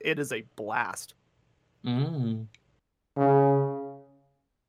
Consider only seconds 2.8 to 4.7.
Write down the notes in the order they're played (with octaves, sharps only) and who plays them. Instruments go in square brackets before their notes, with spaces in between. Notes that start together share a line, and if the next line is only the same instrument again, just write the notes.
[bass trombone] C#3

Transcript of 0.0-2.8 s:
It is a blast. Mm.